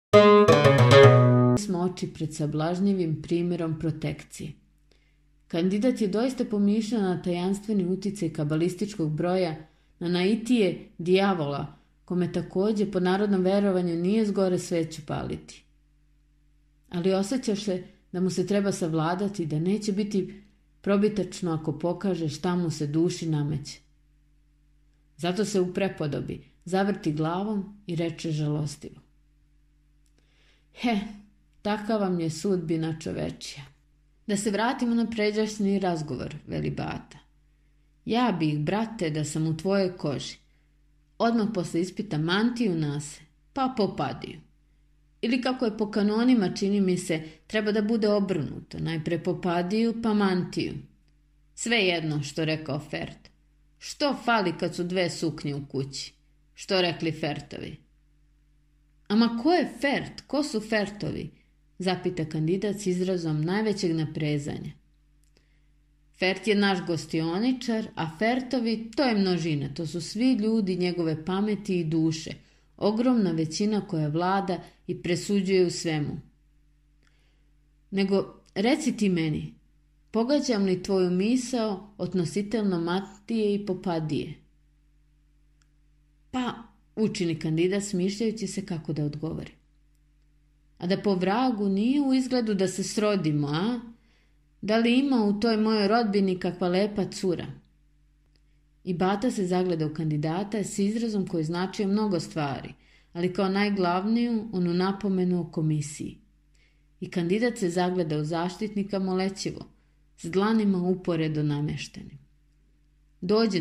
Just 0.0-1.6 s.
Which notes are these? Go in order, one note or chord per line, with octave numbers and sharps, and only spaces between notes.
G#3
E3
D3
C#3
B2
C#3
B2